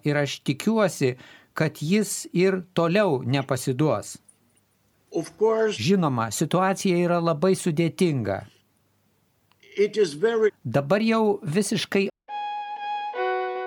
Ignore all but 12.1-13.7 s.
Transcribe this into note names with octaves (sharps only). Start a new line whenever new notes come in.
G#5
G#5
F#4 B4